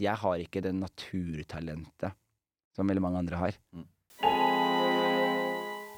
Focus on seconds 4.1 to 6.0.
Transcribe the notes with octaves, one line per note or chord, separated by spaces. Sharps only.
F3 G#3 C4 A4 G#5 B5 F7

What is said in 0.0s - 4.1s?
jeg har ikke det naturtalentet som veldig mange andre har. Mm.